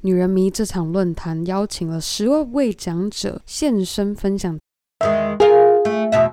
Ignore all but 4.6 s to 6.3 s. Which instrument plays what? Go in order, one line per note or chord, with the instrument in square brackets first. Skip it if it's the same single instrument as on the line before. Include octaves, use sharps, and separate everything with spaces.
[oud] E2 D#3 G#3 [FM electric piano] E5
[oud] F4 A#4 [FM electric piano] G#4
[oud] A3
E2 B2 E5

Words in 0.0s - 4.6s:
女人迷这场论坛邀请了十二位讲者现身分享。